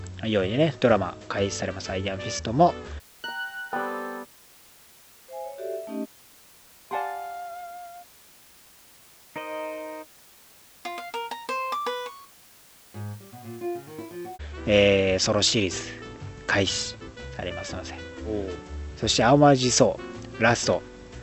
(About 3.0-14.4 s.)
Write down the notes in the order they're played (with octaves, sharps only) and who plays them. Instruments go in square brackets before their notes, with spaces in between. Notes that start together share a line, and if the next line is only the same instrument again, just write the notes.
[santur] G5 A#5 [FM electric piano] F#6
[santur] G3 B3 [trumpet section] C4 G4 A4 [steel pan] G5
[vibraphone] C5 E5 G#5
C#5
F#4 G4 A4 D5 E5
E5
A3 C#4 D#4 G4 D#5
[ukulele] G4 F#5 G#5 [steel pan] D5 A5 C6 [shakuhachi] F5
[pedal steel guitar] D#4 A#4 C5 D#5
[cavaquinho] F4
F5
A#4
A#5
C5
D6
B4
C#6
[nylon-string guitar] G#2
G3
B2
A#2
F4
C#3
D#3
E4
F3
F#4